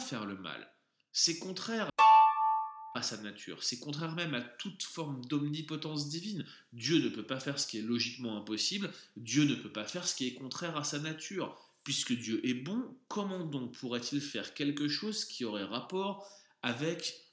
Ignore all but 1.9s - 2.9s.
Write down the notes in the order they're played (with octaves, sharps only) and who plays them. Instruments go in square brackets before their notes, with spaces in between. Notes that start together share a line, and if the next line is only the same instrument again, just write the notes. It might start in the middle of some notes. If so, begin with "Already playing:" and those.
[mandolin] A5 C#6 D6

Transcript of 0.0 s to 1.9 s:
faire le mal. C'est contraire